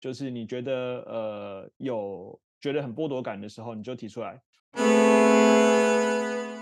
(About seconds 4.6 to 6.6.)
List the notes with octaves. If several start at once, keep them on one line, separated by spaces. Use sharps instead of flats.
A3 B3 C4 G#4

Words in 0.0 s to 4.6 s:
就是你觉得呃有觉得很剥夺感的时候，你就提出来，